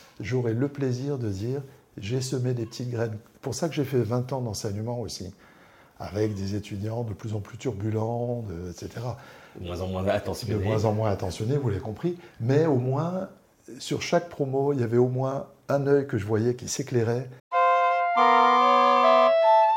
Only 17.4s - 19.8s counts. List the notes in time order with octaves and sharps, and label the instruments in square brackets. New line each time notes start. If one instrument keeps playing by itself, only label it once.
[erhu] C5 [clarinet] F5
[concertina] B3 C6 D6 [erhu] A#4
[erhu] C#5
[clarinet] E5
[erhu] A5